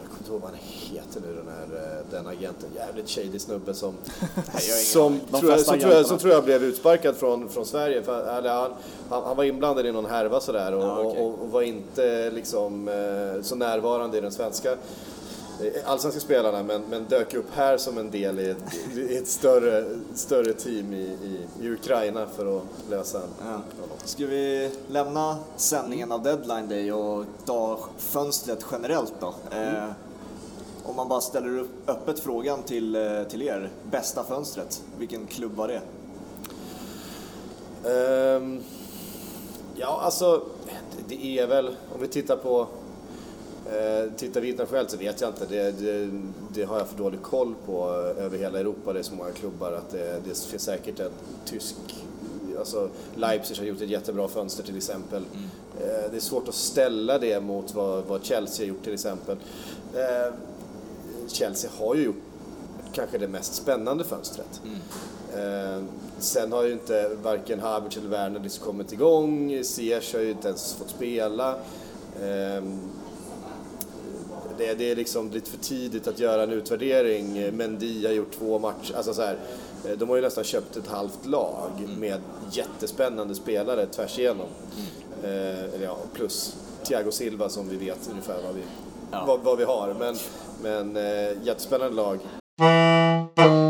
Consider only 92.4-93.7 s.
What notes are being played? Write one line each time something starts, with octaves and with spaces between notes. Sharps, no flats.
E3
E3
D#3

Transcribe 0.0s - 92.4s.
kommer inte ihåg vad han heter nu den här eh, den agenten. Jävligt shady snubbe som, som, tror jag, som, tror jag, som tror jag blev utsparkad från, från Sverige. För, eller, han, han, han var inblandad i någon härva sådär och, ja, okay. och, och, var inte liksom, eh, så närvarande i den svenska allsvenska spelarna men, men dök upp här som en del i ett, i ett större, större team i, i, i, Ukraina för att lösa en... Ja. Ska vi lämna sändningen av Deadline Day och ta fönstret generellt då? Mm. Eh, om man bara ställer upp öppet frågan till, eh, till er, bästa fönstret, vilken klubb var det? Um, ja, alltså det är väl, om vi tittar på Eh, tittar vi internationellt så vet jag inte. Det, det, det, har jag för dålig koll på eh, över hela Europa. Det är så många klubbar att det, det finns säkert en tysk... Alltså Leipzig har gjort ett jättebra fönster till exempel. Mm. Eh, det är svårt att ställa det mot vad, vad Chelsea har gjort till exempel. Eh, Chelsea har ju gjort kanske det mest spännande fönstret. Mm. Eh, sen har ju inte varken Havertz eller Werner liksom kommit igång. Ziyech har ju inte ens fått spela. Eh, det, det är liksom lite för tidigt att göra en utvärdering. Mendy har gjort två matcher. Alltså så här, eh, de har ju nästan köpt ett halvt lag mm. med jättespännande spelare tvärs igenom. Mm. Eh, ja, plus Thiago Silva som vi vet ungefär vad vi, ja. vad, vad, vi har. Men, men eh, jättespännande lag.